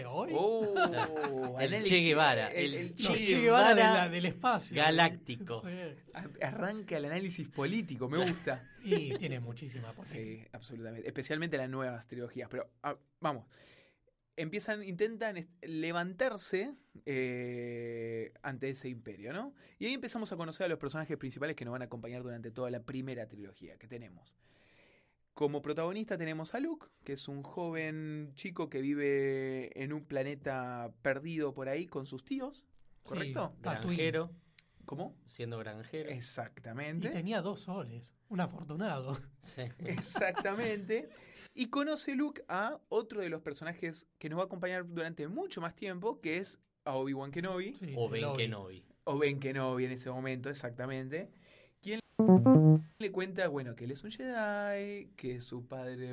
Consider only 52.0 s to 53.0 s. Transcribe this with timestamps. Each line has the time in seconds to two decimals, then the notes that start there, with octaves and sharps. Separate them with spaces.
52.19 A3
52.28 F#3
52.37 A#2
52.46 C4
52.55 D#3